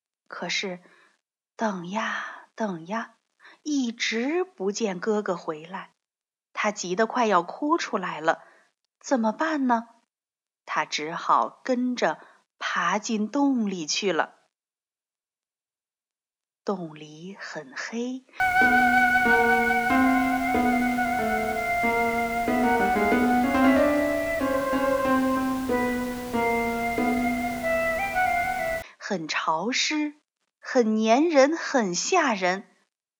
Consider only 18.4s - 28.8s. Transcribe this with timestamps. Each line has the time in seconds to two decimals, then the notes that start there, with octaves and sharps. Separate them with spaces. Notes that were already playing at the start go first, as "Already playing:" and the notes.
Already playing: F#5
18.61 B3
19.25 A#3
19.90 C4 F5
19.98 F#5
20.06 F5
20.14 F#5
20.23 F5
20.31 F#5
20.39 F5
20.48 F#5
20.54 B3 F5
20.64 F#5
20.72 F5
20.80 F#5
20.88 F5
20.96 F#5
21.05 F5
21.13 F#5
21.19 A3 F5
21.29 F#5
21.38 F5
21.47 F#5
21.54 F5
21.83 A#3
22.48 B3 E5
22.63 A#3 F#5
22.80 G3 F#5
22.96 G#3 F5
23.12 B3 F#5
23.28 F#5
23.44 C#4 F5
23.54 C4
23.60 F5
23.64 C#4 E5
23.76 D4 D#5
23.84 E5
24.40 C#4 C5
24.73 C#4
25.05 C4
25.37 C4
25.69 B3 B4
26.33 A#3 F5
26.98 B3
27.62 E5
27.99 G5
28.14 F#5
28.26 F5
28.44 F#5
28.59 E5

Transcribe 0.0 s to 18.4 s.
可是。等呀等呀，一直不见哥哥回来，他急得快要哭出来了。怎么办呢？他只好跟着爬进洞里去了。洞里很黑，